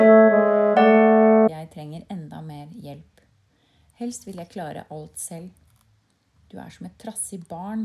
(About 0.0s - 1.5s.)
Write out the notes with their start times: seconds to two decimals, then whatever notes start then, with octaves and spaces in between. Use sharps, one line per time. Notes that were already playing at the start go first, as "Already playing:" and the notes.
Already playing: A3 C#5 E5
0.31 G#3
0.77 A3 D5 F#5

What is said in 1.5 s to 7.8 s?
jeg trenger enda mer hjelp. Helst vil jeg klare alt selv. Du er som et trassig barn,